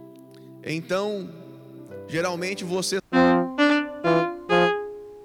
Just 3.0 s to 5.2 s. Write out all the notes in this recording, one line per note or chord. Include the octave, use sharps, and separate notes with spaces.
F3 C4
D4
E3 F4
F3 G#4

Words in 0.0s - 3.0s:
Então, geralmente você